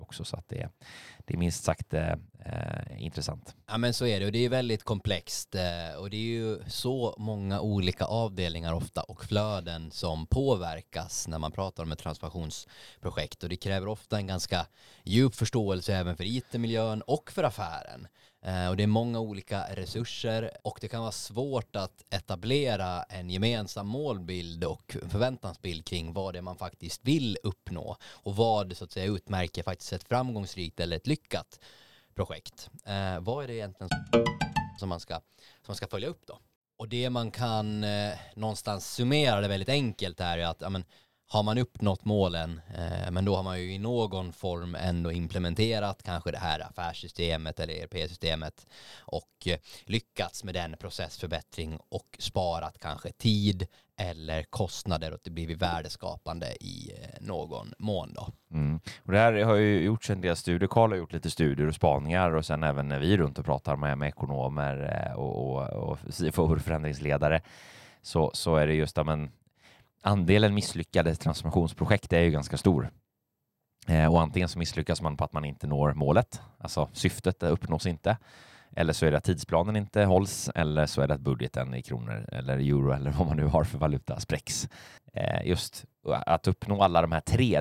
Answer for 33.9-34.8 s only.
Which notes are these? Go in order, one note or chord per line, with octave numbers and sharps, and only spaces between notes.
F#5
A#2
B5
G5
A5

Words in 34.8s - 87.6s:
som man ska, som man ska följa upp då? Och det man kan eh, någonstans summera det väldigt enkelt är att ja, men, har man uppnått målen, eh, men då har man ju i någon form ändå implementerat kanske det här affärssystemet eller ERP-systemet och eh, lyckats med den processförbättring och sparat kanske tid eller kostnader och det blivit värdeskapande i eh, någon mån då. Mm. Och det här har ju gjorts en del studier, Karl har gjort lite studier och spaningar och sen även när vi är runt och pratar med, med ekonomer eh, och, och, och, och förändringsledare så, så är det just men andelen misslyckade transformationsprojekt är ju ganska stor. Eh, och antingen så misslyckas man på att man inte når målet, alltså syftet uppnås inte. Eller så är det att tidsplanen inte hålls eller så är det att budgeten i kronor eller euro eller vad man nu har för valuta spräcks. Eh, just att uppnå alla de här tre,